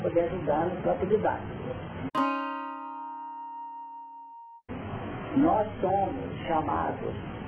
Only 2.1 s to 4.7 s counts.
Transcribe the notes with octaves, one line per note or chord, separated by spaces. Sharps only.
C#4 D#4 A#5 C6